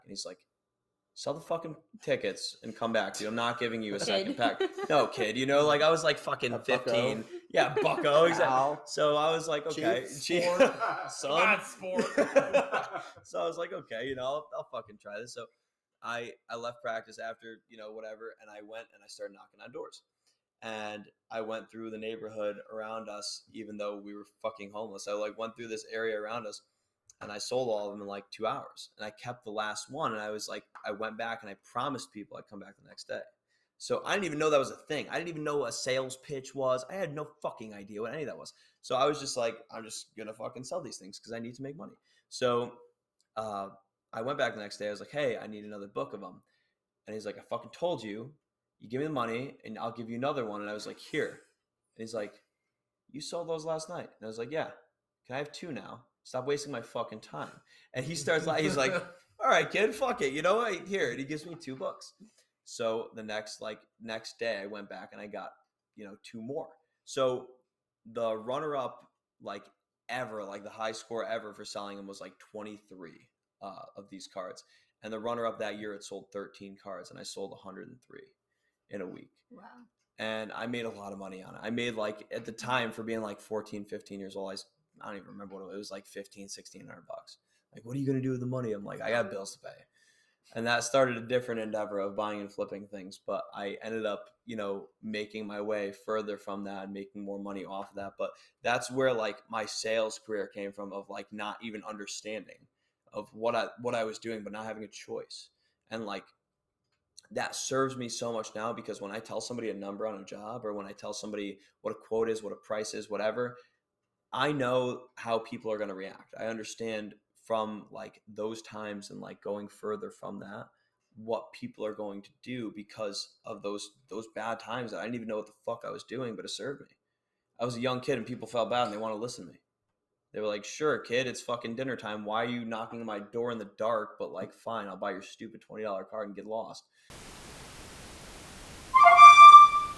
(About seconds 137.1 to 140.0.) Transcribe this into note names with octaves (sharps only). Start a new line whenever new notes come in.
C6
D6
F5
C#6
D6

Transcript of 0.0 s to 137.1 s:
And he's like, sell the fucking tickets and come back. Dude, I'm not giving you a second pack. No, kid. You know, like I was like fucking A bucko. 15. Yeah, bucko. Exactly. So I was like, okay. Chief, Chief- sport. son. sport. so I was like, okay, you know, I'll, I'll fucking try this. So I I left practice after you know whatever, and I went and I started knocking on doors, and I went through the neighborhood around us, even though we were fucking homeless. I like went through this area around us, and I sold all of them in like two hours, and I kept the last one, and I was like, I went back and I promised people I'd come back the next day. So I didn't even know that was a thing. I didn't even know what a sales pitch was. I had no fucking idea what any of that was. So I was just like, I'm just gonna fucking sell these things because I need to make money. So uh, I went back the next day. I was like, hey, I need another book of them. And he's like, I fucking told you. You give me the money and I'll give you another one. And I was like, here. And he's like, you sold those last night. And I was like, yeah. Can I have two now? Stop wasting my fucking time. And he starts like, he's like, all right, kid, fuck it. You know what? Here. And he gives me two books. So the next like next day I went back and I got, you know, two more. So the runner up like ever, like the high score ever for selling them was like 23 uh, of these cards. And the runner up that year it sold 13 cards and I sold 103 in a week. Wow. And I made a lot of money on it. I made like at the time for being like 14, 15 years old, I, s- I don't even remember what it was. It was like 15, 1600 bucks. Like, what are you going to do with the money? I'm like, I got bills to pay. And that started a different endeavor of buying and flipping things. But I ended up, you know, making my way further from that and making more money off of that. But that's where like my sales career came from of like not even understanding of what I what I was doing, but not having a choice. And like that serves me so much now because when I tell somebody a number on a job or when I tell somebody what a quote is, what a price is, whatever, I know how people are going to react. I understand from like those times and like going further from that what people are going to do because of those those bad times that I didn't even know what the fuck I was doing, but it served me. I was a young kid and people felt bad and they want to listen to me. They were like, "Sure, kid, it's fucking dinner time. Why are you knocking on my door in the dark?" But like, fine, I'll buy your stupid twenty dollar card and get lost.